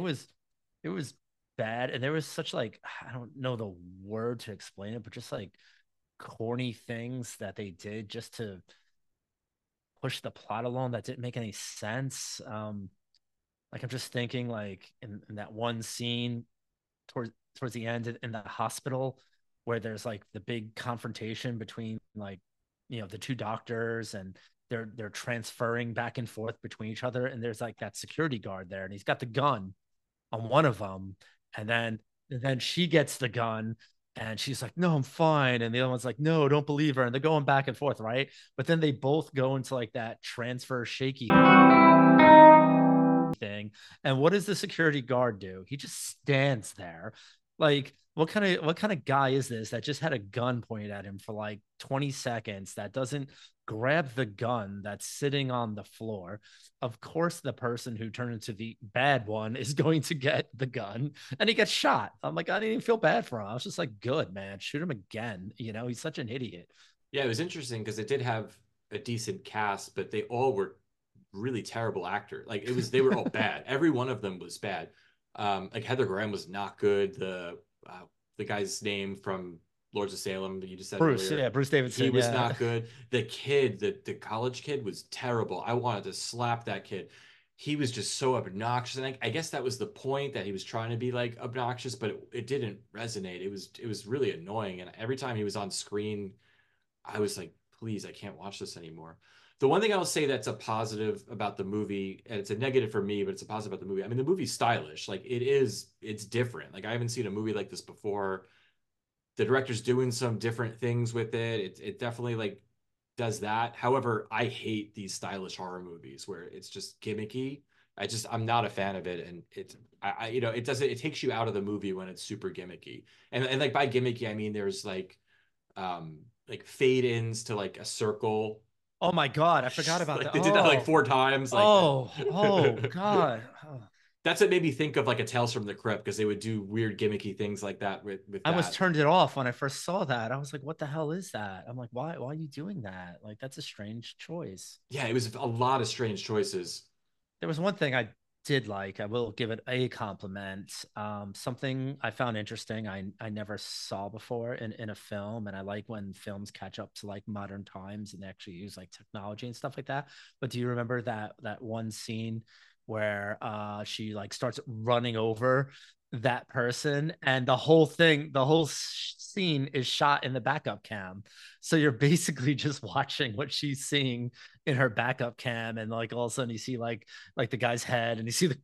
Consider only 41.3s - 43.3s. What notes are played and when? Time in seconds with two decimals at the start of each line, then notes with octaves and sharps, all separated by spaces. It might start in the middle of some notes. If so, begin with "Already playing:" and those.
Already playing: E3 G3 C4
41.45 F#4
41.70 E4
42.19 D#4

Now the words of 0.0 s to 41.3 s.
was it was bad and there was such like i don't know the word to explain it but just like corny things that they did just to push the plot along that didn't make any sense um like i'm just thinking like in, in that one scene towards towards the end in the hospital where there's like the big confrontation between like you know the two doctors and they're they're transferring back and forth between each other and there's like that security guard there and he's got the gun on one of them and then and then she gets the gun and she's like, No, I'm fine. And the other one's like, No, don't believe her. And they're going back and forth, right? But then they both go into like that transfer shaky